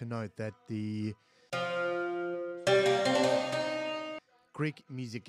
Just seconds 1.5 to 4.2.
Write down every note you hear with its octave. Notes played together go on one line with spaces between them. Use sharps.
F3
G3
A#3
C4
D4
D#4
D#4